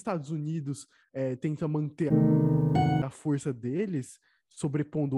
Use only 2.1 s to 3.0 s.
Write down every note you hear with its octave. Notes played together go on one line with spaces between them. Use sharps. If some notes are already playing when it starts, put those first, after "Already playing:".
Already playing: E2 C3 D#3 A3 D#4
F#5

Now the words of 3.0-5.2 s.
a força deles, sobrepondo